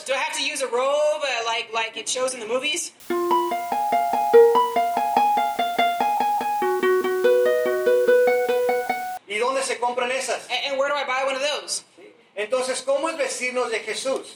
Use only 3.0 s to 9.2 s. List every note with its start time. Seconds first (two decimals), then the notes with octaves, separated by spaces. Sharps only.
3.10 F4
3.31 B5
3.51 F5
3.72 G#5
3.92 F5
4.13 G#5
4.33 A#4
4.55 B5
4.76 F5
4.97 G#5
5.17 G#5
5.37 F5
5.59 F5
5.78 F5
6.00 G#5
6.20 G#5
6.41 G#5
6.62 F#4
6.83 F#4
7.04 F#4
7.24 B4
7.45 D#5
7.65 F#4
7.86 B4
8.08 B4
8.27 F#5
8.49 B4
8.69 F#5
8.89 F#5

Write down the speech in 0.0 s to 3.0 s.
Do I have to use a robe uh, like, like it shows in the movies?